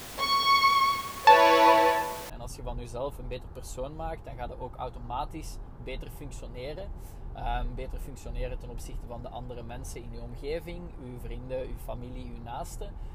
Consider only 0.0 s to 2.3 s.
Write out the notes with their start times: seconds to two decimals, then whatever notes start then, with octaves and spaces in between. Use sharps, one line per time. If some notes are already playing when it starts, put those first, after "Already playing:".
0.20 C#6
1.27 E4 B4 C#5 A5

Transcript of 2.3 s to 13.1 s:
En als je van jezelf een beter persoon maakt, dan gaat je ook automatisch beter functioneren. Um, beter functioneren ten opzichte van de andere mensen in je omgeving, uw vrienden, uw familie, uw naasten.